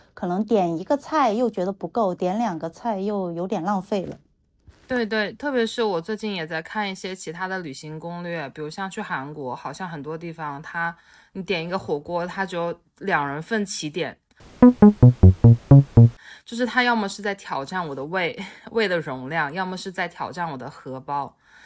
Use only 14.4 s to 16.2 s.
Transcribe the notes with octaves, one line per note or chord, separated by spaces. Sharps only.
B3
G#3
B2
F#2
A#2
C#3
A#2